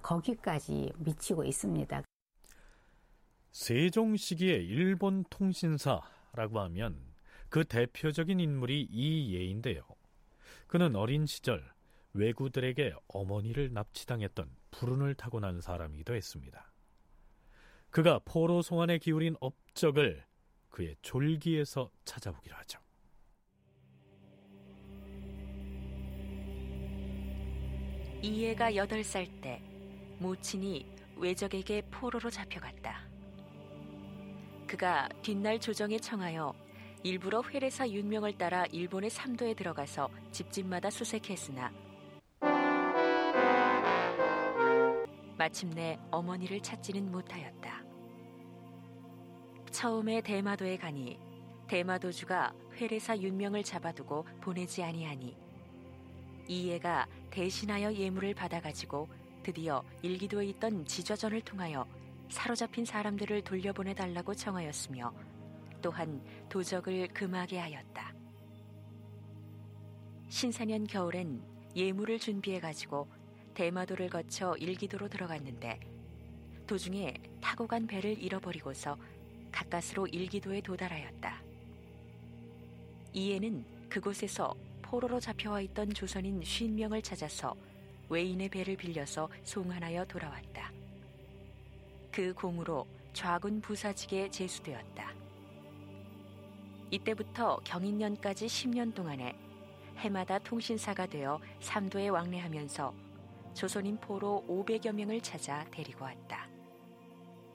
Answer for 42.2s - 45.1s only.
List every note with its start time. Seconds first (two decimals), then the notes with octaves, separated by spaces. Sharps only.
42.42 E3 F#3 C4 D4
42.94 D4 E4 F#4 B4
43.34 G#2 F#3 B3 C4 C5
43.81 A#1
44.17 G#1 D#3 E3 C5
44.55 C3 A#4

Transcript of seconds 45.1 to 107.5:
마침내 어머니를 찾지는 못하였다. 처음에 대마도에 가니 대마도주가 회례사 윤명을 잡아두고 보내지 아니하니 이해가 대신하여 예물을 받아가지고 드디어 일기도에 있던 지좌전을 통하여 사로잡힌 사람들을 돌려보내달라고 청하였으며 또한 도적을 금하게 하였다. 신사년 겨울엔 예물을 준비해가지고 대마도를 거쳐 일기도로 들어갔는데 도중에 타고 간 배를 잃어버리고서 가까스로 일기도에 도달하였다. 이에는 그곳에서 포로로 잡혀와 있던 조선인 쉰 명을 찾아서 외인의 배를 빌려서 송환하여 돌아왔다. 그 공으로 좌군 부사직에 제수되었다. 이때부터 경인년까지 10년 동안에 해마다 통신사가 되어 삼도에 왕래하면서 조선인 포로 500여 명을 찾아 데리고 왔다.